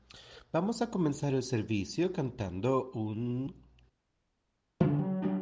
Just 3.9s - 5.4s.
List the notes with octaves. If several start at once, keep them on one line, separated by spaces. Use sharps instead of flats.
C#3 E3
F#3
F#3 G3 D4